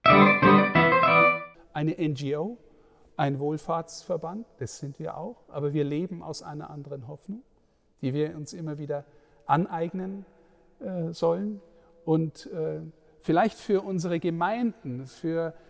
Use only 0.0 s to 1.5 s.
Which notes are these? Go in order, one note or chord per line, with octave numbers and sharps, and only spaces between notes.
E5
D3 G3 B3 D5
C5
D5
D3 G3 B3 C5
D5
E3 B3 E5
C5
E5
E3 B3 D5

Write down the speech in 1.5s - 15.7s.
eine NGO, ein Wohlfahrtsverband, das sind wir auch, aber wir leben aus einer anderen Hoffnung, die wir uns immer wieder aneignen äh, sollen. Und äh, vielleicht für unsere Gemeinden, für